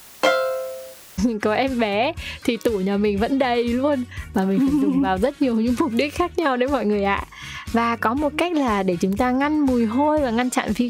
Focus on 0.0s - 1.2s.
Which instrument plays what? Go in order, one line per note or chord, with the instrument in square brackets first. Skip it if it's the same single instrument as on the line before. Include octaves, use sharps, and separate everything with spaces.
[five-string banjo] C5 E5 F5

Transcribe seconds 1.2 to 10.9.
có em bé thì tủ nhà mình vẫn đầy luôn. Và mình phải dùng vào rất nhiều những mục đích khác nhau đấy mọi người ạ. Và có một cách là để chúng ta ngăn mùi hôi và ngăn chặn vi